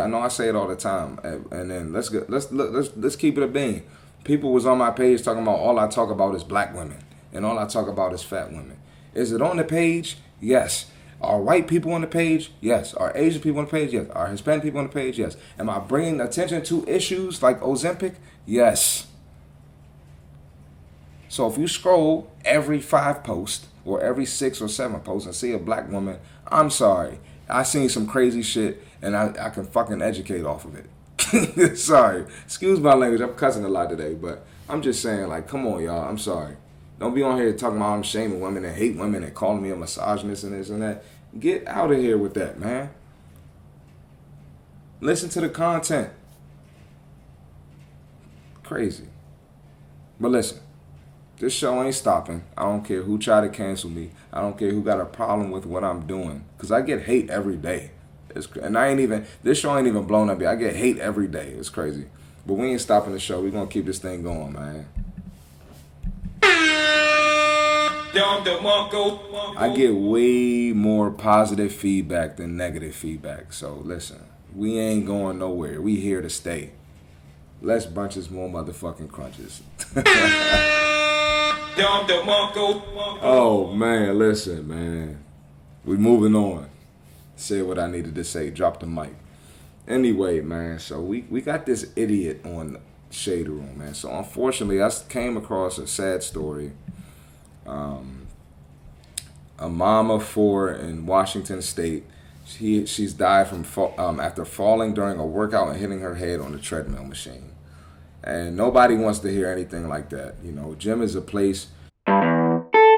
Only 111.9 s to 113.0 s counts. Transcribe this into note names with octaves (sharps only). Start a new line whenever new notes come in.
G2
E2
A4